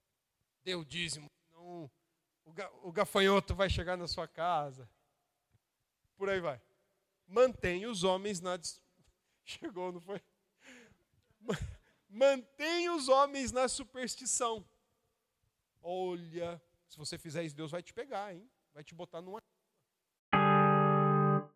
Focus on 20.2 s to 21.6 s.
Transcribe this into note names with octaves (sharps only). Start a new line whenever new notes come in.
D3 G3 G#4